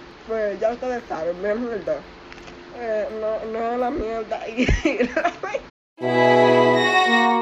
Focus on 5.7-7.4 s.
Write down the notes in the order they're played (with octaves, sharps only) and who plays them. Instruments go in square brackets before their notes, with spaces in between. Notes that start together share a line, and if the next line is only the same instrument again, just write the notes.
[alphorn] B2 [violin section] E4 G#4 B5
[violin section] F#4 A#6
[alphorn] A#3